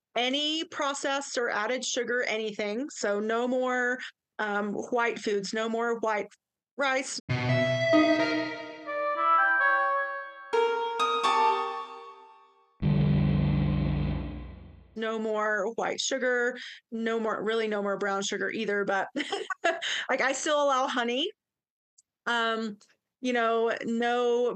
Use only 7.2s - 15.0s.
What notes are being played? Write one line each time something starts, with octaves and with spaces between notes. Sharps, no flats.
B2
E5
D#4
A#4 A#5
D5
E4
G5
C#5
A#4
D#6
G4 A5 C#6
B1 F2 D3 G3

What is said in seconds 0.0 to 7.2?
any processed or added sugar anything so no more um, white foods no more white rice,